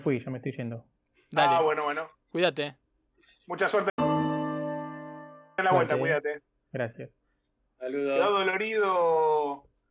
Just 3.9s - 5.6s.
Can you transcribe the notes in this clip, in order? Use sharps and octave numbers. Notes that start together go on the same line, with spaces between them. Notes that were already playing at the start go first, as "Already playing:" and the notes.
D#3 C4 D5 A5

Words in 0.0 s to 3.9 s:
fui, ya me estoy yendo. Dale, Ah, bueno, bueno. cuídate. Mucha suerte